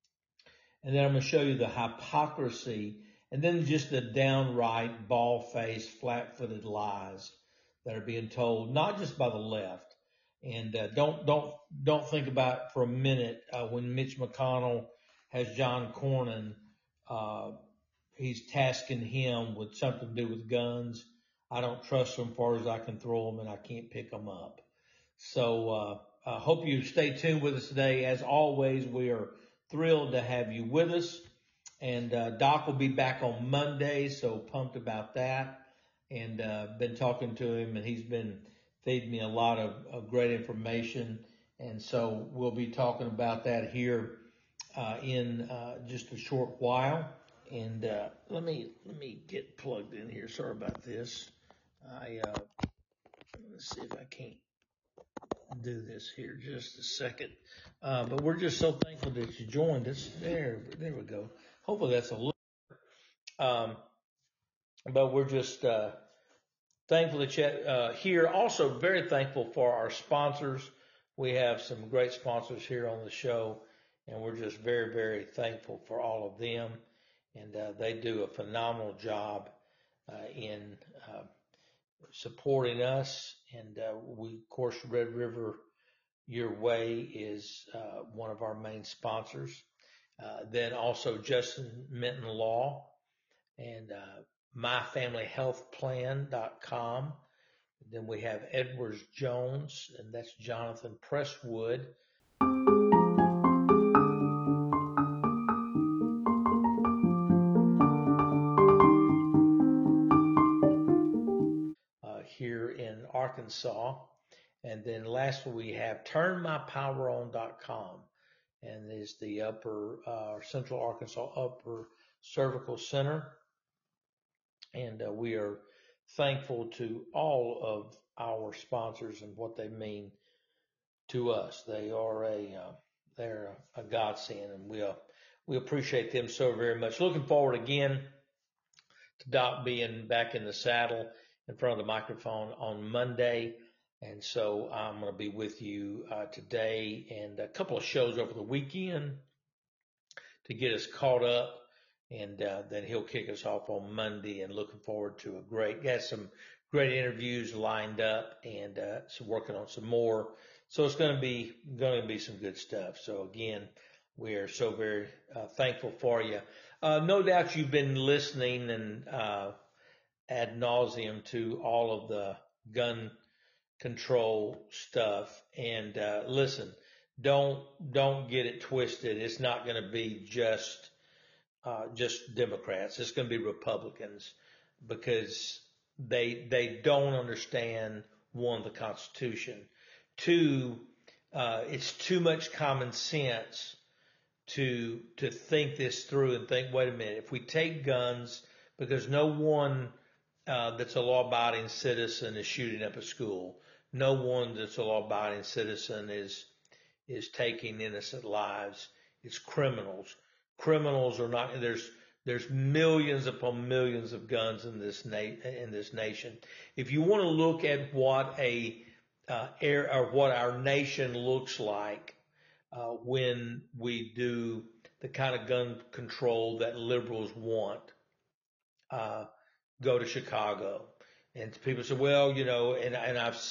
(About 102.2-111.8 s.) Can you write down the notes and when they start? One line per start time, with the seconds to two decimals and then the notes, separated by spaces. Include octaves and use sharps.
102.41 C4 D6
102.67 G#3 D6
102.92 F3 A#5
103.18 F3 G#5
103.44 C4 C6
103.69 G#3 D6
103.95 D3 D#6
104.21 D3
104.47 D3
104.72 D3 C6
104.97 D3 D#6
105.23 A#3 D6
105.49 A#3 D#6
105.75 D#3
106.01 A#3
106.26 A#3 C6
106.46 C6
106.51 A#3
106.64 A#5
106.78 A#3
106.85 D6
107.03 F3
107.30 F3
107.55 A#3
107.80 D3 D6
108.07 D3
108.19 D6
108.32 D3
108.57 G3 C6
108.68 D6
108.80 D#3 C6
109.09 D#3
109.34 D#3
109.60 C4
109.86 D#3
110.11 D#3 D6
110.37 D#3 C6
110.63 D#3 D5
110.88 D#3 F4
111.14 A#3
111.27 G4
111.40 D#3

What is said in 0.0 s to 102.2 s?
And then I'm going to show you the hypocrisy and then just the downright ball-faced, flat-footed lies that are being told, not just by the left. And uh, don't don't don't think about for a minute uh, when Mitch McConnell has John Cornyn, uh, he's tasking him with something to do with guns. I don't trust them far as I can throw them, and I can't pick them up. So uh, I hope you stay tuned with us today. As always, we are thrilled to have you with us. And uh, Doc will be back on Monday, so pumped about that. And uh, been talking to him, and he's been feeding me a lot of, of great information. And so we'll be talking about that here uh, in uh, just a short while. And uh, let me let me get plugged in here. Sorry about this. I uh, let's see if I can't do this here just a second. Uh, but we're just so thankful that you joined us. There, there we go. Hopefully that's a little, um, but we're just, uh, thankful that you, uh, here. Also very thankful for our sponsors. We have some great sponsors here on the show and we're just very, very thankful for all of them. And, uh, they do a phenomenal job, uh, in, uh, supporting us. And uh, we, of course, Red River Your Way is uh, one of our main sponsors. Uh, then also Justin Minton Law and uh, myfamilyhealthplan.com. Then we have Edwards Jones, and that's Jonathan Presswood